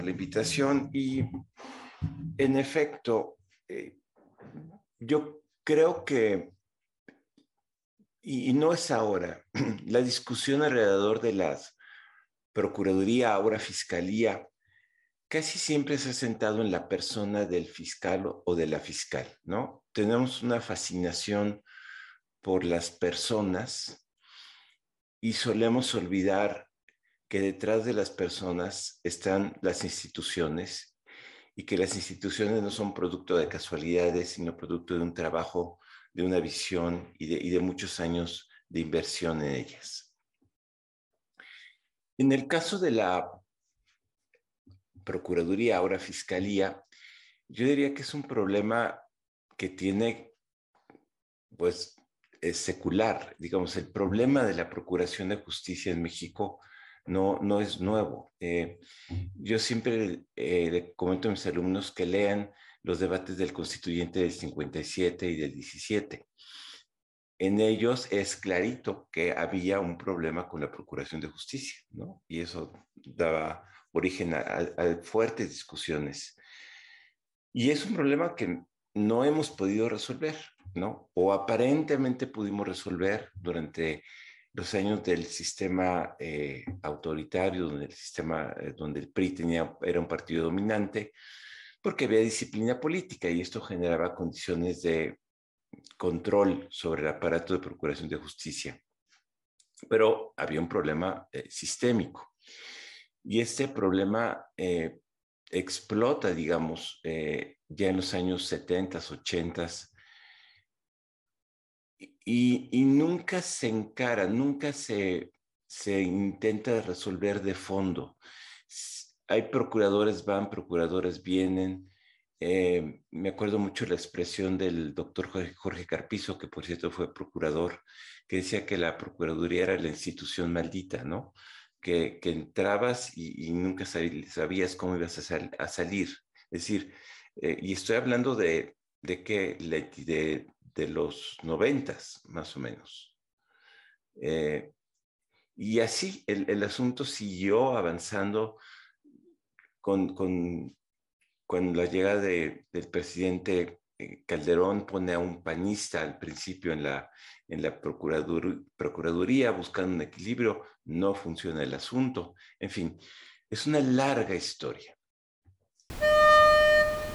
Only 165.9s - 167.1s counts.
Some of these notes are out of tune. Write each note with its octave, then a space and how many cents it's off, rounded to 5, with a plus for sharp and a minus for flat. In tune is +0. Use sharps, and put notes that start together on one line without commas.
D#5 -40